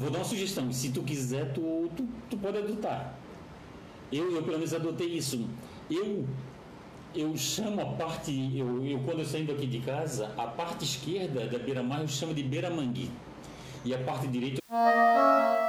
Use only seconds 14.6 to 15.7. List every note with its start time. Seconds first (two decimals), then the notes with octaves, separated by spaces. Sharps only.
14.71 A#3
14.86 D#5
14.93 A#3
15.15 C#4 E5
15.36 A#3